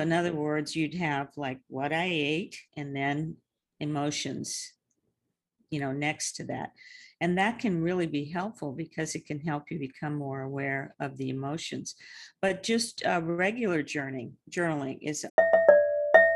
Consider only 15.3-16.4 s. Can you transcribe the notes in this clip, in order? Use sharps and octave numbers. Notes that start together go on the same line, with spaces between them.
E5
E5
D5
E5